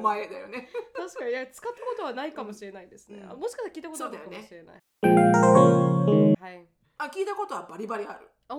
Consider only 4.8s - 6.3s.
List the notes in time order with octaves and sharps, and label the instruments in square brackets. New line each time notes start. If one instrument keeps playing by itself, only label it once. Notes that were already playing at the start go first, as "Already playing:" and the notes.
[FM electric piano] A#2 F3 G#3 G5
F5
A#4
C5
C#3 F3 A#3 C#5
D#3 G#3